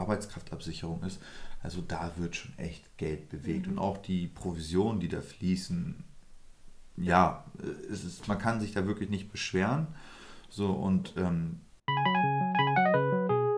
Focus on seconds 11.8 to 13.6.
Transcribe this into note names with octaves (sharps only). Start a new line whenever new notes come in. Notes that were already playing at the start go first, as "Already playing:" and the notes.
C#3 B5
G#5
F#3 B5
G#5
C#3
F#3
G#5
C#3 B5
G#5
F#3 F#5
D#5
C#3 B4
F#3
B2 G#4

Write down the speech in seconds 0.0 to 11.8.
Arbeitskraftabsicherung ist. Also da wird schon echt Geld bewegt. Mhm. Und auch die Provisionen, die da fließen, ja, es ist, man kann sich da wirklich nicht beschweren. So und ähm,